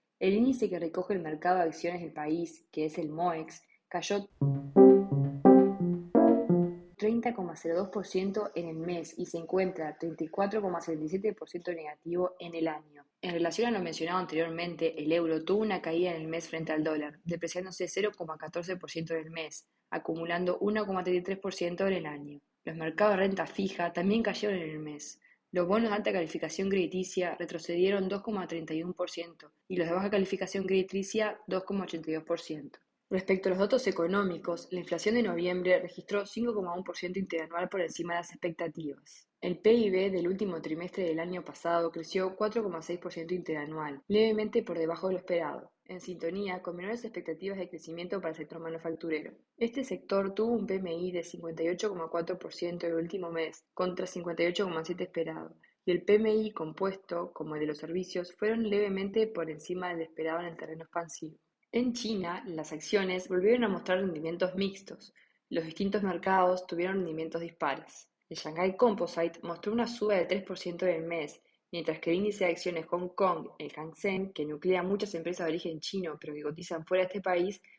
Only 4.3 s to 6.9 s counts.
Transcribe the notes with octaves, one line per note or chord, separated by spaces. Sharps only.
C#3
G3 C4 G4
C#3
G3 C4 G4
F3
A#3 C#4 E4
F3